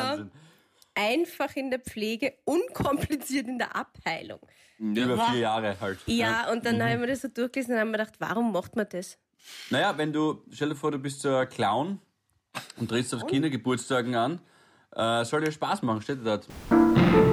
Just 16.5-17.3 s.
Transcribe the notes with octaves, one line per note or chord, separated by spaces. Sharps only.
A#3 D4 E4
C2 F3
A4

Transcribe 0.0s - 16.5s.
Wahnsinn. einfach in der Pflege, unkompliziert in der Abheilung. Über vier Jahre halt. Ja, und dann Mhm. habe ich mir das so durchgelesen und habe mir gedacht, warum macht man das? Naja, wenn du, stell dir vor, du bist so ein Clown und trittst auf Kindergeburtstagen an Äh, soll dir Spaß machen, steht dort.